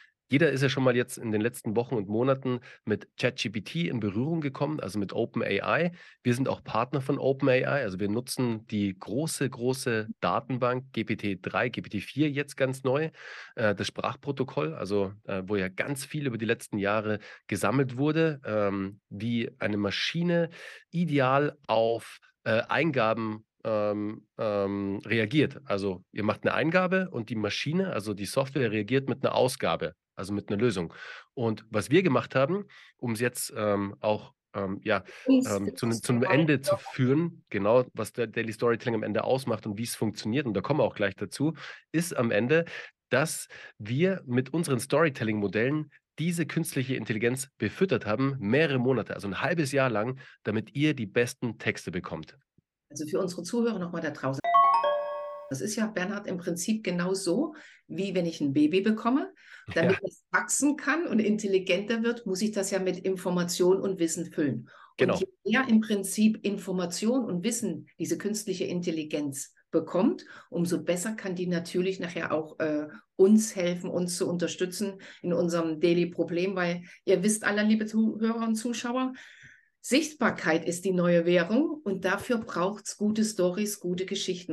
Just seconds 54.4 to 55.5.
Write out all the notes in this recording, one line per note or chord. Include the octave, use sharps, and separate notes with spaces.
F5
C#6
G5
A#5
D5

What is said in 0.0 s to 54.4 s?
Jeder ist ja schon mal jetzt in den letzten Wochen und Monaten mit ChatGPT in Berührung gekommen, also mit OpenAI. Wir sind auch Partner von OpenAI, also wir nutzen die große, große Datenbank GPT-3, GPT-4 jetzt ganz neu, äh, das Sprachprotokoll, also äh, wo ja ganz viel über die letzten Jahre gesammelt wurde, ähm, wie eine Maschine ideal auf äh, Eingaben ähm, ähm, reagiert. Also ihr macht eine Eingabe und die Maschine, also die Software reagiert mit einer Ausgabe also mit einer Lösung. Und was wir gemacht haben, um es jetzt ähm, auch ähm, ja, ähm, zu, zu einem Ende zu führen, genau, was der Daily Storytelling am Ende ausmacht und wie es funktioniert, und da kommen wir auch gleich dazu, ist am Ende, dass wir mit unseren Storytelling-Modellen diese künstliche Intelligenz befüttert haben, mehrere Monate, also ein halbes Jahr lang, damit ihr die besten Texte bekommt. Also für unsere Zuhörer nochmal da draußen.